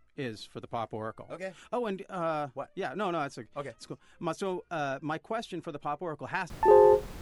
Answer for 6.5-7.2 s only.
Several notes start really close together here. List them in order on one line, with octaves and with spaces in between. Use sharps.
A5 F#4 G#4 C5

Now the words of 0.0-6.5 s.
is for the Pop Oracle. Okay. Oh, and uh, What? Yeah, no, no, it's a, Okay. It's cool. My, so uh, my question for the Pop Oracle has